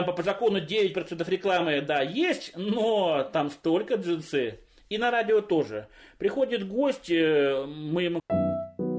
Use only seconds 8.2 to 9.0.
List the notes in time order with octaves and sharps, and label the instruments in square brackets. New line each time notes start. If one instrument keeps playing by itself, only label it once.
[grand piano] F#2 D#3 F#3 B3 E5
D#3 F#3 B3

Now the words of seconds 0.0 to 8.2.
по, по закону 9% рекламы, да, есть, но там столько джинсы, и на радио тоже. Приходит гость, э, мы ему